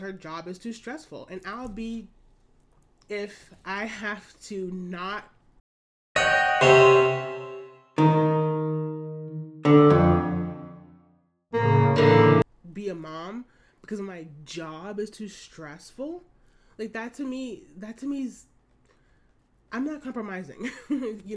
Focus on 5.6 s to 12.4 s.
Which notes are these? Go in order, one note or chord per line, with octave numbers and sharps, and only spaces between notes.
C#5 D#5 F#5 G5
C3 C#4 C5 E5
D#3
D3
F2
A2 C#3 A#3
D3 E3 A#3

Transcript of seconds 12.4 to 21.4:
be a mom because my job is too stressful like that to me, that to me is I'm not compromising, you